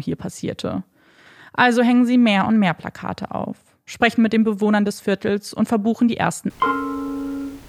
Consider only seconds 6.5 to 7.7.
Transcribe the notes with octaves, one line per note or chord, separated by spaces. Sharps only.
C#4 A4 A#4 C6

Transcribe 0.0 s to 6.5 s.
hier passierte. Also hängen sie mehr und mehr Plakate auf sprechen mit den Bewohnern des Viertels und verbuchen die ersten